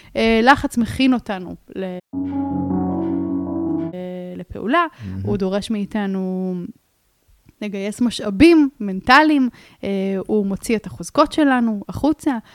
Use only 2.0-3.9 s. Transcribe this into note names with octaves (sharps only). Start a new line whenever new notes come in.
F#2
C#4
F#1
F#3
E4
F#2
F#2
E4
E3